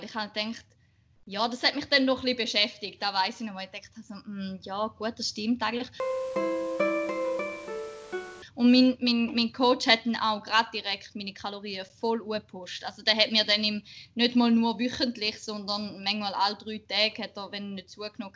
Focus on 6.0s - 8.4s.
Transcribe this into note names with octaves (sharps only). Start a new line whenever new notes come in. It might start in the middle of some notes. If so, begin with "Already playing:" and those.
Already playing: B4 C5
E4 C5
E4 D5
C5
B4
D5
A4
F#4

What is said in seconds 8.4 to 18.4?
Und mein, mein, mein Coach hat dann auch gerade direkt meine Kalorien voll gepusht. Also der hat mir dann im, nicht mal nur wöchentlich, sondern manchmal alle drei Tage, hat er, wenn er nicht zugenommen